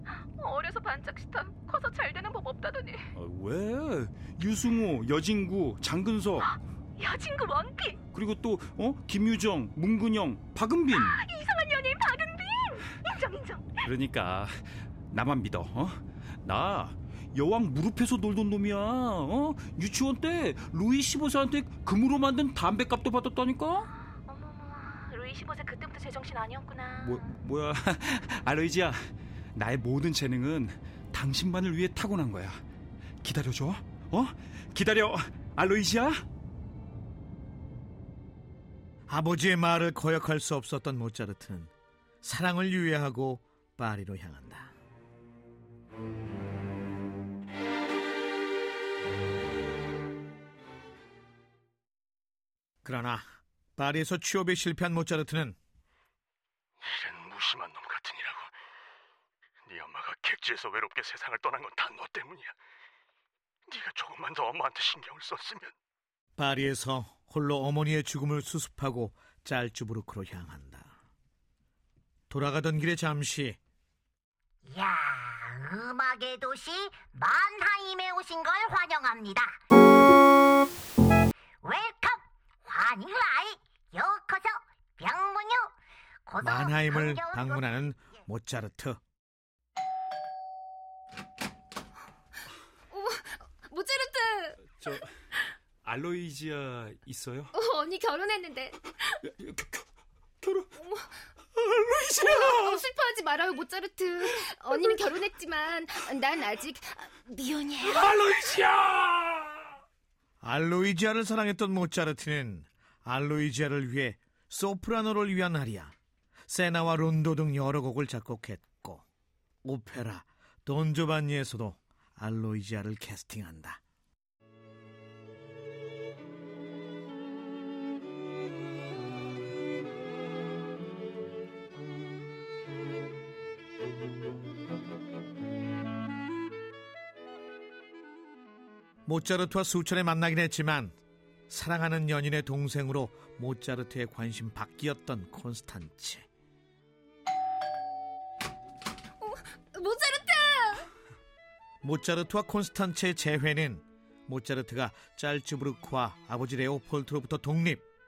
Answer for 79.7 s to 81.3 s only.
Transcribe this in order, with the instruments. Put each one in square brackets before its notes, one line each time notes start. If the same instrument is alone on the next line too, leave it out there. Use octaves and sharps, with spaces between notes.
[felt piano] F#3 A#3 G#4 [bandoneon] C#4 C#6
[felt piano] F4
F1
[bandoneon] E5 G#5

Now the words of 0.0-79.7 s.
어려서 반짝시다 커서 잘 되는 법 없다더니. 아, 왜? 유승우, 여진구, 장근석. 여진구 원피. 그리고 또, 어? 김유정, 문근영, 박은빈. 이상한 연예인 박은빈. 인정, 인정. 그러니까, 나만 믿어, 어? 나, 여왕 무릎에서 놀던 놈이야, 어? 유치원 때, 루이 15세한테 금으로 만든 담배값도 받았다니까? 루이 15세 그때부터 제정신 아니었구나. 뭐, 뭐야. 알로이지야, 나의 모든 재능은 당신만을 위해 타고난 거야. 기다려줘, 어? 기다려, 알로이지야? 아버지의 말을 거역할 수 없었던 모차르트는 사랑을 유예하고 파리로 향한다. 그러나 파리에서 취업에 실패한 모차르트는 이런 무심한 놈 같으니라고. 네 엄마가 객지에서 외롭게 세상을 떠난 건 다 너 때문이야. 네가 조금만 더 엄마한테 신경을 썼으면. 파리에서 홀로 어머니의 죽음을 수습하고 짤주부르크로 향한다. 돌아가던 길에 잠시 야, 음악의 도시 만하임에 오신 걸 환영합니다.